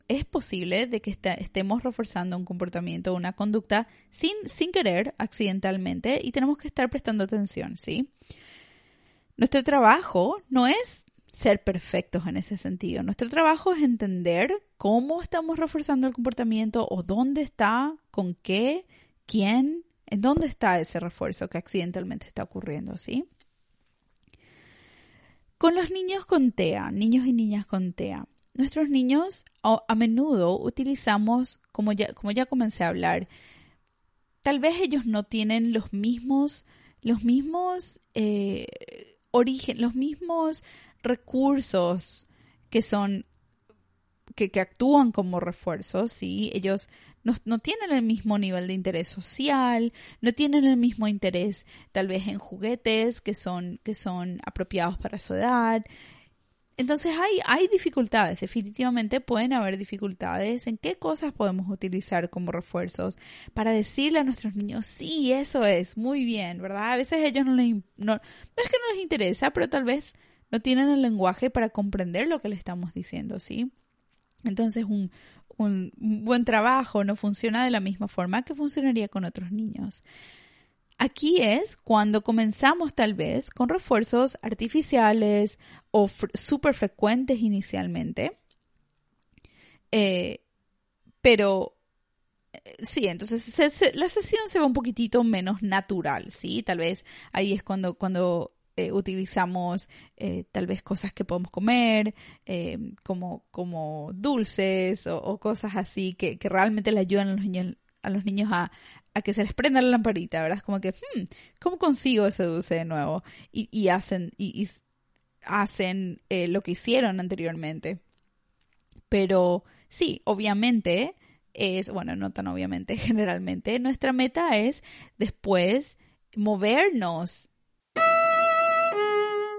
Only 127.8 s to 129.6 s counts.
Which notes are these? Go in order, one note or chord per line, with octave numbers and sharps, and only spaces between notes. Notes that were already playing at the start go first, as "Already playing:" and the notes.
E5
G#4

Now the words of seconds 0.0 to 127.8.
es posible de que estemos reforzando un comportamiento o una conducta sin, sin querer, accidentalmente, y tenemos que estar prestando atención, ¿sí? Nuestro trabajo no es ser perfectos en ese sentido. Nuestro trabajo es entender cómo estamos reforzando el comportamiento o dónde está, con qué, quién, en dónde está ese refuerzo que accidentalmente está ocurriendo, ¿sí? Con los niños con TEA, niños y niñas con TEA, nuestros niños a menudo utilizamos, como ya, como ya comencé a hablar, tal vez ellos no tienen los mismos, los mismos eh, origen, los mismos recursos que son que, que, actúan como refuerzos, ¿sí? Ellos no, no, tienen el mismo nivel de interés social, no tienen el mismo interés tal vez en juguetes que son, que son apropiados para su edad. Entonces hay, dificultades, definitivamente pueden haber dificultades en qué cosas podemos utilizar como refuerzos para decirle a nuestros niños, sí, eso es, muy bien, ¿verdad? A veces ellos no les, no es que no les interesa, pero tal vez no tienen el lenguaje para comprender lo que le estamos diciendo, ¿sí? Entonces un, un buen trabajo no funciona de la misma forma que funcionaría con otros niños. Aquí es cuando comenzamos tal vez con refuerzos artificiales o súper frecuentes inicialmente. Eh, pero eh, sí, entonces la sesión se va un poquitito menos natural, ¿sí? Tal vez ahí es cuando, cuando eh, utilizamos eh, tal vez cosas que podemos comer, eh, como, como dulces o, cosas así que, que, realmente le ayudan a los niños, a, los niños a, que se les prenda la lamparita, ¿verdad? Como que, hmm, ¿cómo consigo ese dulce de nuevo? Y, y hacen, y, hacen lo que hicieron anteriormente. Pero sí, obviamente es, bueno, no tan obviamente, generalmente, nuestra meta es después movernos